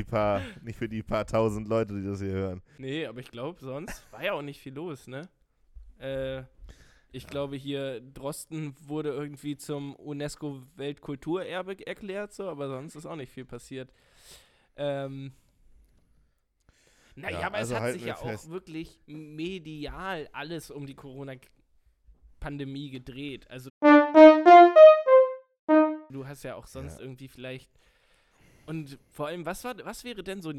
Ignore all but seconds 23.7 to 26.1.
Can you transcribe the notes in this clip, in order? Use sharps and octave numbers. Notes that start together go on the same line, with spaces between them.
D4
D#4
F4
D#5
C5
D#4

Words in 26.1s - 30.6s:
du hast ja auch sonst Ja. irgendwie vielleicht. Und vor allem, was, war, was wäre denn so ein